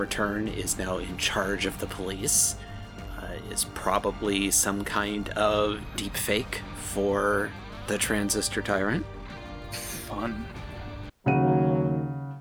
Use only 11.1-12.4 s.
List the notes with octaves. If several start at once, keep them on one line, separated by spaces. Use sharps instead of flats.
D#2 C#3 F#3 F#5 D#7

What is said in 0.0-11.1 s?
return is now in charge of the police, uh, is probably some kind of deep fake for the Transistor Tyrant. Fun.